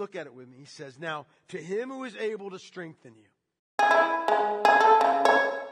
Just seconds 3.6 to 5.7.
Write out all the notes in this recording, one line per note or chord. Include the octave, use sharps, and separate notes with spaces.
G#4
E4
G#3
G#4
A4
C#3
C#5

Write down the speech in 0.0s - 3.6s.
Look at it with me. He says, Now, to him who is able to strengthen you.